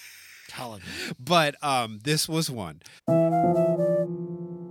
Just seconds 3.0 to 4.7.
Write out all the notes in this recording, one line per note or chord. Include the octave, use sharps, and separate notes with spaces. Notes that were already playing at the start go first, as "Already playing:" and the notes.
E3 E5
F5
F3
E5
D5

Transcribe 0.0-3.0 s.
telling you. but um, this was one.